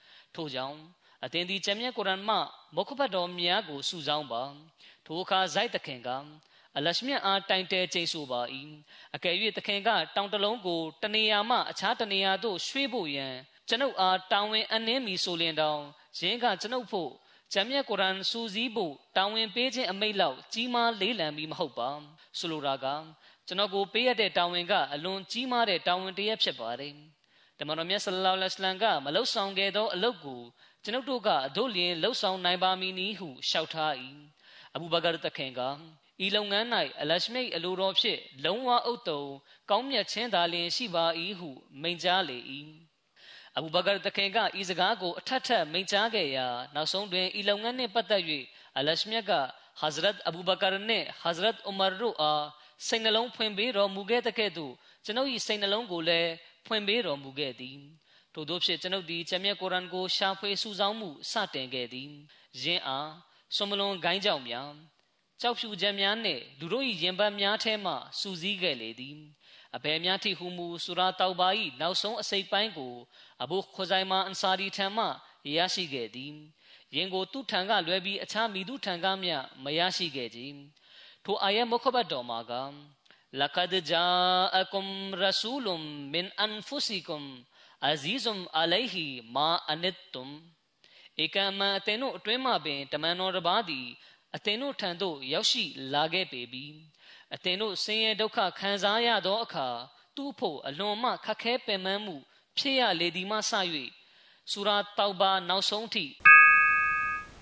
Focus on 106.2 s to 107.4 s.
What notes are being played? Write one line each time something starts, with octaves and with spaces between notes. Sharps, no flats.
D#6 G6 G#6 C#7 D#7 E7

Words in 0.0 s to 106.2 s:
ထို့ကြောင့်အသင်သည်ကျမ်းမြတ်ကုရ်အာန်မှမုခဘတ်တော်များကိုစုဆောင်းပါထိုအခါဇိုက်တခင်ကအလရှမြတ်အားတိုင်တဲကျိန်ဆိုပါ၏အကယ်၍တခင်ကတောင်တလုံးကိုတနေရာမှအခြားတနေရာသို့ရွှေ့ဖို့ရန်ကျွန်ုပ်အားတောင်းဝင်အနှင်းမီဆိုလင်တောင်ယင်းကကျွန်ုပ်ဖို့ဂျမ်းမြတ်ကုရ်အာန်စူးစီးဖို့တောင်းဝင်ပေးခြင်းအမိတ်လောက်ကြီးမားလေးလံပြီးမဟုတ်ပါဆိုလိုတာကကျွန်တော်ကိုပေးရတဲ့တာဝန်ကအလွန်ကြီးမားတဲ့တာဝန်တစ်ရပ်ဖြစ်ပါတယ်။တမန်တော်မြတ်ဆလလောလဟ်အလัยဟ်ကမလှုပ်ဆောင်ခဲ့သောအလုပ်ကိုကျွန်ုပ်တို့ကအတို့လျင်လှုပ်ဆောင်နိုင်ပါမည်နည်းဟုလျှောက်ထား၏။အဘူဘကာတခင်ကဤလုပ်ငန်း၌အလရှမိတ်အလိုတော်ဖြင့်လုံးဝအုပ်တုံကောင်းမြတ်ခြင်းသာလျှင်ရှိပါ၏ဟုမိန့်ကြားလေ၏။အဘူဘကာတခင်ကဤစကားကိုအထက်ထက်မိန့်ကြားခဲ့ရာနောက်ဆုံးတွင်ဤလုပ်ငန်းနှင့်ပတ်သက်၍အလရှမြတ်ကဟဇရတ်အဘူဘကာနှင့်ဟဇရတ်ဥမာတို့အားစိတ်နှလုံးဖွင့်ပေးတော်မူခဲ့တဲ့ကဲ့သို့ကျွန်ုပ်၏စိတ်နှလုံးကိုလည်းဖွင့်ပေးတော်မူခဲ့သည်ထို့သောဖြင့်ကျွန်ုပ်သည်ဂျမြတ်ကုရ်အာန်ကိုရှာဖွေစုဆောင်းမှုစတင်ခဲ့သည်ယင်းအားဆွမလွန်ဂိုင်းကြောင်များကြောက်ဖြူချက်များနှင့်လူတို့၏ရင်ပတ်များထဲမှစူးစီးခဲ့လေသည်အဘယ်များထိဟုမူဆူရာတောက်ပါ၏နောက်ဆုံးအစိပ်ပိုင်းကိုအဘူခွဇိုင်မာအန်ဆာရီထံမှရရှိခဲ့သည်ယင်ကိုသူ့ထံကလွဲပြီးအခြားမိသူထံကမျှမရရှိခဲ့ကြထိုအာယတ်မုခဘတ်တော်မှာက لقد جاءكم رسول من انفسكم عزيز عليه ما عنتم ဧကမအသင်တို့အတွင်းမှပင်တမန်တော်တစ်ပါးသည်အသင်တို့ထံသို့ရောက်ရှိလာခဲ့ပေပြီအသင်တို့ဆင်းရဲဒုက္ခခံစားရသောအခါသူ့ဖို့အလွန်မှခက်ခဲပင်ပန်းမှုဖြစ်ရလေသည်မှစ၍ဆူရာတောက်ဘာနောက်ဆုံးထိ